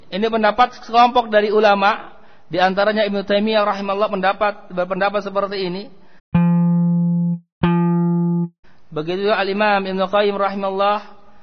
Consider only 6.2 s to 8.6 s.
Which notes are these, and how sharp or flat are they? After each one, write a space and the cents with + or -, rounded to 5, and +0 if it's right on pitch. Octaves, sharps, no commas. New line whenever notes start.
F3 -25
F3 -25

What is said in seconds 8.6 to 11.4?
Begitu Al-Imam Ibnu Qayyim rahimahullah